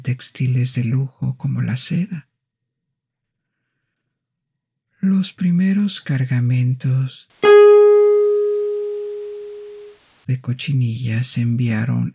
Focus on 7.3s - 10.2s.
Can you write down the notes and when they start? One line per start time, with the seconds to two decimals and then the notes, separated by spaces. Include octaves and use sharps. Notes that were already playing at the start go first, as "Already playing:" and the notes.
7.44 G#4 G#5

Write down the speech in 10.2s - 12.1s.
de cochinillas se enviaron